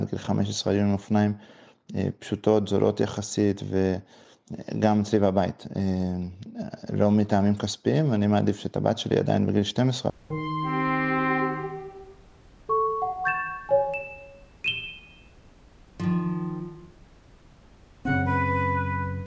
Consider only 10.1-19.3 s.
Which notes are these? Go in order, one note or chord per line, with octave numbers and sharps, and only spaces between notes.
D#3 C6
C4 G4
A4 C#6
F#5
C#6 G6 A6 E7
C#5 G#5
E7
D#7 E7 G7
D#3 F3
F#2 C#3 C4 F#5
B4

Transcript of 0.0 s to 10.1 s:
גיל 15 היו עם אופניים פשוטות, זולות יחסית, ו... גם אצלי בבית, אה, לא מטעמים כספיים, אני מעדיף שאת הבת שלי עדיין בגיל 12